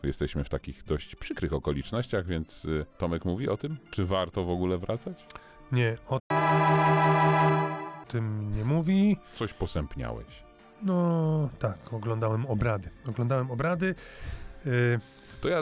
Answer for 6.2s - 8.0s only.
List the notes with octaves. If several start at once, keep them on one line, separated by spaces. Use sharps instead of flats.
D#3 G4 D5 E5 G#5 B5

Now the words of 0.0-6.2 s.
jesteśmy w takich dość przykrych okolicznościach, więc y, Tomek mówi o tym, czy warto w ogóle wracać? Nie, o